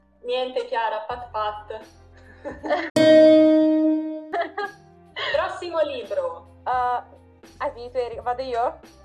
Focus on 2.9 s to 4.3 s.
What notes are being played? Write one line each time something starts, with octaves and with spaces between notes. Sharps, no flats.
D#4